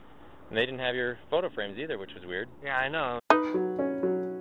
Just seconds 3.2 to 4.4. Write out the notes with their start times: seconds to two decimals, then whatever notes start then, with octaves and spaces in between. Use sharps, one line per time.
3.30 D#4 B4
3.54 F#3
3.79 C#4
4.03 F#3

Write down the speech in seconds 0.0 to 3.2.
they didn't have your photo frames either, which was weird. Yeah, I know.